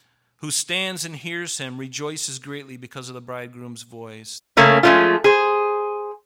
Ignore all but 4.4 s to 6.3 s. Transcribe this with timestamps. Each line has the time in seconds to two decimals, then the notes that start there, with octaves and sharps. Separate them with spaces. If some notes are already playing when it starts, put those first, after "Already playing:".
4.57 C#3 A3 A#3 C#4
4.83 F3 G#3 A3 C#4 F4
5.24 G#4 C5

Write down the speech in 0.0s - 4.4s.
who stands and hears him, rejoices greatly because of the bridegroom's voice.